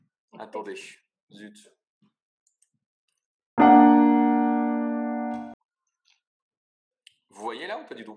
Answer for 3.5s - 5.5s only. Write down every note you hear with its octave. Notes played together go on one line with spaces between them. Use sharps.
A#3 D4 F#5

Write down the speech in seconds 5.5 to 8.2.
Vous voyez là ou pas du tout?